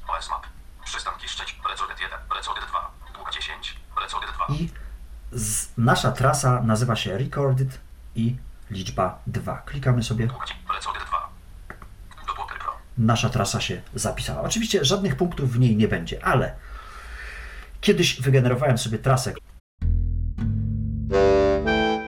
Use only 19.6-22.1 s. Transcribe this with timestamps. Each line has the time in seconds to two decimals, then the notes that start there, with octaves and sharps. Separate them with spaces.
19.82 E1
20.38 G#1 D2
21.12 G2
21.65 E3 A3 G5